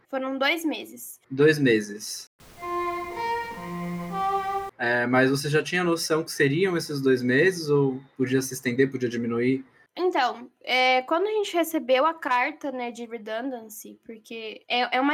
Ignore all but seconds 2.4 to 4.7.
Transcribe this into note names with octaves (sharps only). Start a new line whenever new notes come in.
F4
A#4
F3
G4